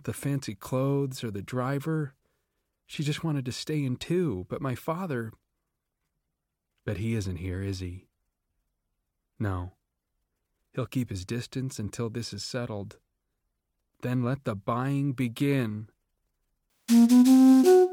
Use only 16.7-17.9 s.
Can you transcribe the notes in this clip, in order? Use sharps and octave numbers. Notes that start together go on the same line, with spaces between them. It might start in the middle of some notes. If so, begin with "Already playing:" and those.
A#3
B3
C4
F#4